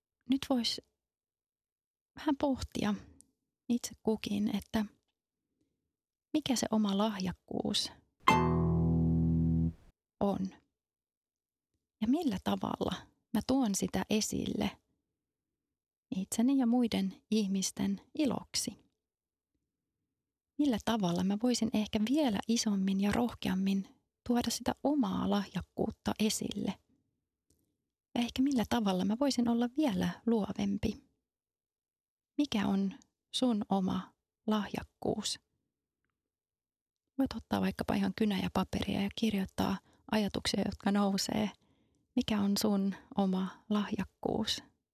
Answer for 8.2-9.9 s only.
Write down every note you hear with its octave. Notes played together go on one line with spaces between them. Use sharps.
E2 B2 G#3 A5 C6